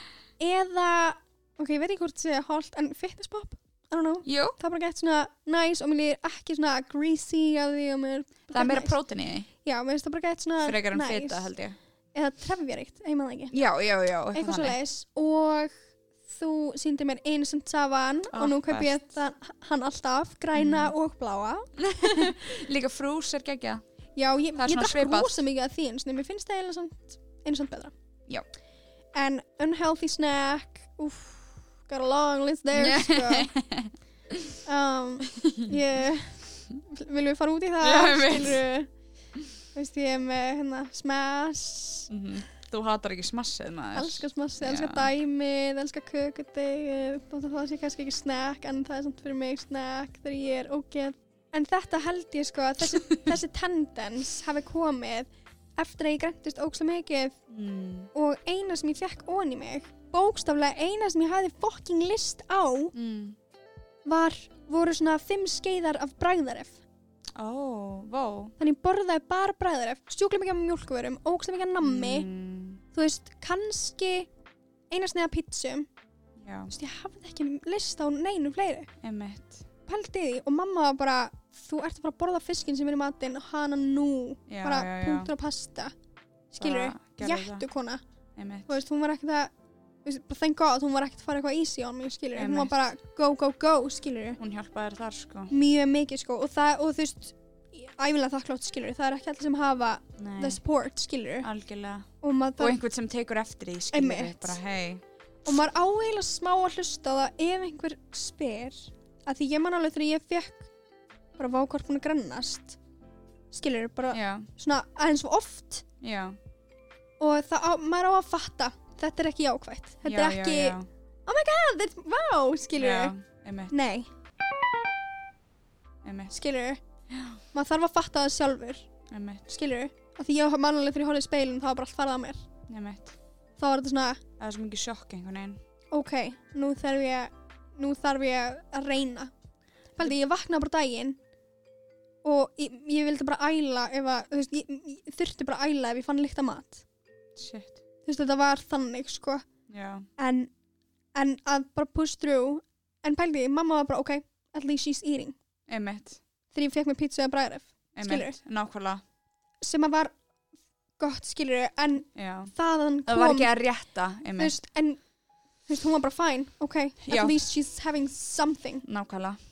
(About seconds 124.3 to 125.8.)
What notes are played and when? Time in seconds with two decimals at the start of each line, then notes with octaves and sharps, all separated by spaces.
124.40 G5
124.51 C#5
124.63 B5
124.74 A#4
124.85 G5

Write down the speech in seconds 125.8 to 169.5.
emitt, skilur maður þarf að fatta það sjálfur. Emitt, skilur, að því ég man alveg þegar ég horfði í speilin þá var bara allt farið að mér. Emitt þá var þetta svona, Það er svo mikið sjokk einhvern veginn. Ok, nú þarf ég nú þarf ég að reyna. Fældi, ég vaknaði bara daginn og ég, ég vildi bara æla ef að, þú veist, ég, ég þurfti bara að æla ef ég fann líkt að mat. Shit, þú veist, þetta var þannig, sko. já, en, en að bara push through en pældi, mamma var bara, ok at least she's eating. Emitt, þegar ég fekk mér pizza eða bræðref emitt, nákvæmlega. Sem að var gott, skilur en Já, þaðan kom það var ekki að rétta, þú emitt, veist, en þú veist, hún var bara fine, ok Já. at least she's having something. Nákvæmlega.